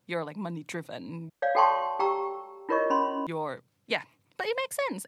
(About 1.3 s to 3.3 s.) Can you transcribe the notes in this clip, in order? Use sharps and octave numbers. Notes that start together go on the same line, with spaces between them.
C#5 D5 F5
F#4 A4 G5 A5 C6 C#6
G4 G5 A#5 C#6 E6
E4 F4 A#4 C#5 D#5 C#6
C#4 B5 C6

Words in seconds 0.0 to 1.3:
You're like money driven.